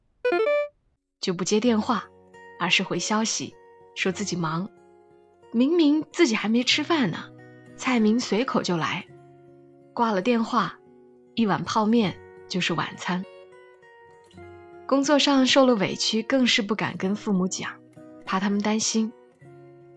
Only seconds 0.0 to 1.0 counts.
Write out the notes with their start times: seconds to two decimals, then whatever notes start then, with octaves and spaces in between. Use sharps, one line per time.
0.25 B4
0.32 F4
0.39 A4
0.46 D5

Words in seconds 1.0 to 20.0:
就不接电话，而是回消息说自己忙。明明自己还没吃饭呢，蔡明随口就来，挂了电话，一碗泡面就是晚餐。工作上受了委屈，更是不敢跟父母讲，怕他们担心。